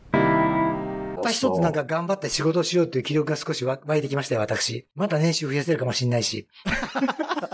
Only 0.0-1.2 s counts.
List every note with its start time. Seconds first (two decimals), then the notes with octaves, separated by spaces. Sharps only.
0.13 C3 D#3 G3 A#3 E4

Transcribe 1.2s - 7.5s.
また一つなんか頑張って仕事をしようという気力が少しわ湧いてきましたよ、私。また年収増やせるかもしれないし。